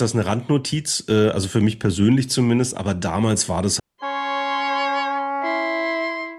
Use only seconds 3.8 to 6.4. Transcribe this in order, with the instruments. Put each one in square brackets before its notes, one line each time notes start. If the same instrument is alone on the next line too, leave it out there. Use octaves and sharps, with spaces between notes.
[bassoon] C#4 [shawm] C#5 [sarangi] C6
[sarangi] E4 [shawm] C6